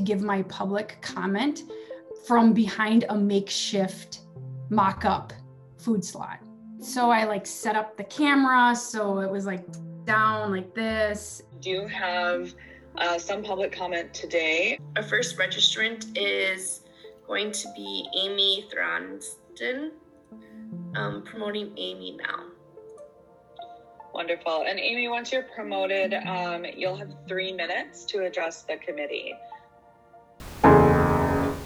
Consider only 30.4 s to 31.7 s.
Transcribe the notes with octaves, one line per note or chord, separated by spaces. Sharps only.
F#1 E2 C#3 A4 G#5 C6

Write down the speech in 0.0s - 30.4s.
give my public comment from behind a makeshift mock up food slot. So I like set up the camera so it was like down like this. Do have uh, some public comment today. Our first registrant is going to be Amy Thronson, um, promoting Amy now. Wonderful. And Amy, once you're promoted, um, you'll have three minutes to address the committee.